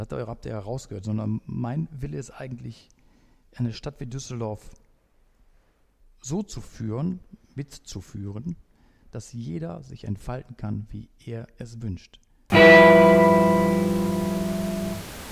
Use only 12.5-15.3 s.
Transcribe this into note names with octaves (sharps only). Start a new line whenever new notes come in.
G2 F3 E4 B4